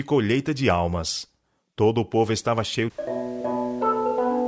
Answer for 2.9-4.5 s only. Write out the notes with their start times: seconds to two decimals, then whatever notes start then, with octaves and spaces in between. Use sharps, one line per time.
2.98 D5
3.07 B2 E5
3.44 B2 D5
3.81 A4 C5
4.06 B4
4.18 B3
4.30 D4